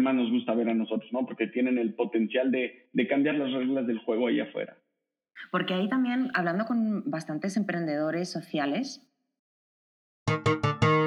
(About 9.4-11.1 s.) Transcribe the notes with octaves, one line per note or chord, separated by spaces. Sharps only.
D#3
D#3
D3
D#3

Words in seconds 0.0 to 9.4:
más nos gusta ver a nosotros, ¿no? Porque tienen el potencial de, cambiar las reglas del juego ahí afuera. Porque ahí también, hablando con bastantes emprendedores sociales,